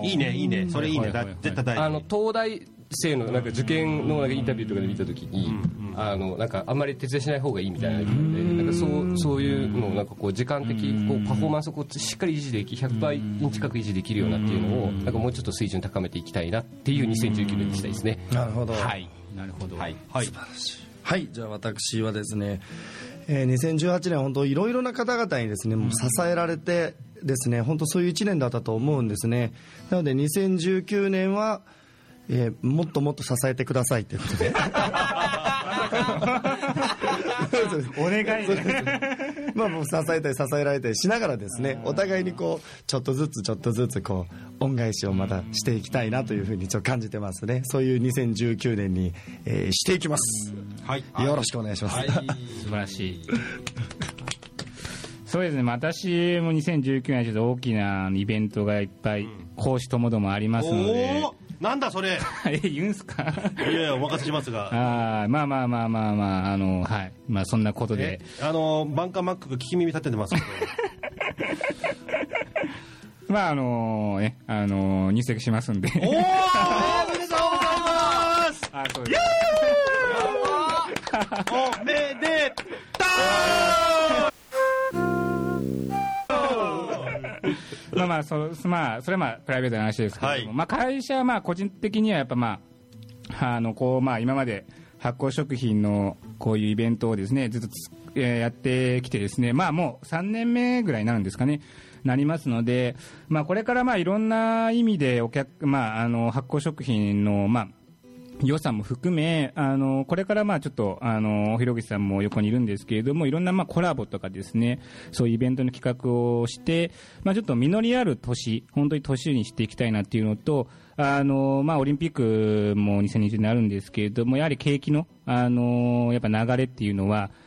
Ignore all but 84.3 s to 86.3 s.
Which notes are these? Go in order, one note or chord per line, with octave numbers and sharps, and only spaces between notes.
C5
C2 F4
G5